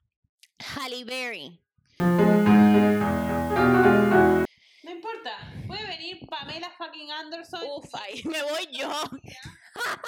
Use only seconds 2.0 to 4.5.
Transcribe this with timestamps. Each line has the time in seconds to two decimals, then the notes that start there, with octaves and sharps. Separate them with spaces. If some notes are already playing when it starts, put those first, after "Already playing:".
Already playing: F3
2.18 G#3
2.46 G#2
2.74 G#3
3.01 E2
3.29 E2
3.50 G#4
3.56 B2 F4 G4
3.74 F#4
3.84 G#3 F4 G4
4.11 E2 E4 F#4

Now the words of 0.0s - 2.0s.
Halle Berry.